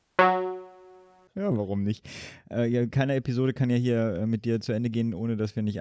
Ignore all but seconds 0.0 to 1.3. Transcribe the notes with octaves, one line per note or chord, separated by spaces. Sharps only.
F#3